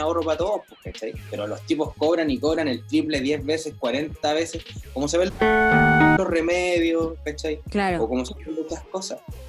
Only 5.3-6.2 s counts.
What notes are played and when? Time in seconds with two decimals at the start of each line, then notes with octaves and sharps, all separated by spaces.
5.41 A3 F#5
5.71 D#2
6.00 D#4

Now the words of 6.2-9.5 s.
los remedios, ¿cachai? O como se ven muchas cosas.